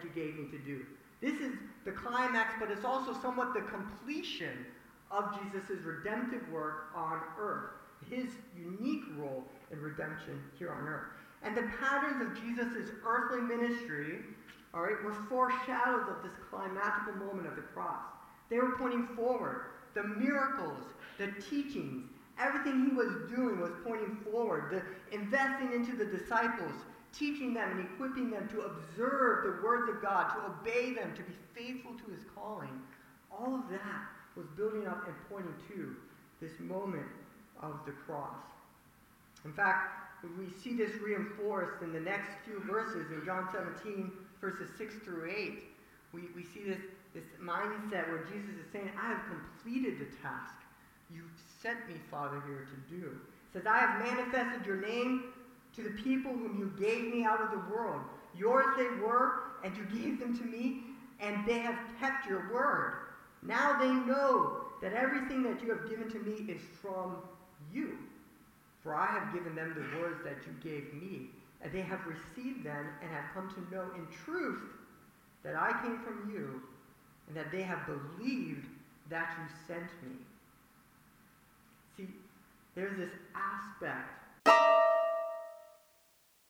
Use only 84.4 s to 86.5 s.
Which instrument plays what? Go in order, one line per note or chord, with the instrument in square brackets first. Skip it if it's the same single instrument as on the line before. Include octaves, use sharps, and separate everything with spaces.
[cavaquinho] D#5 E5 A#5 D6